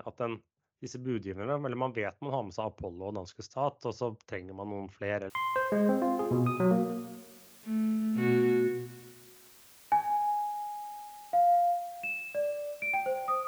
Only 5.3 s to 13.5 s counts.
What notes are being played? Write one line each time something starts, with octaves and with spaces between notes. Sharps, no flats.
C6
C5
G#3
C4
F4
G#4
B2
D#6
F#3
A#3
A3
B2 F#4
G#5
F5
E7
D5
D7
G5
C5
D#6